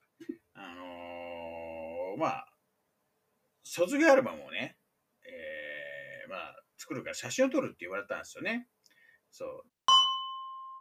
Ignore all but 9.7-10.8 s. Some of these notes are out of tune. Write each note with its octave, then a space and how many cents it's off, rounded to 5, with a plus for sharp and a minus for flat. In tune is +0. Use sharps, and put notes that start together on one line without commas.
C6 +20